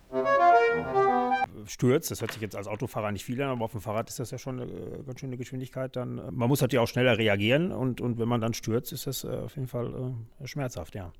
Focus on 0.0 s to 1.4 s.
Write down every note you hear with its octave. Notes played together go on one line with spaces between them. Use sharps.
C3
C#5
F4
A#4
E2
C3
G4
B3
G5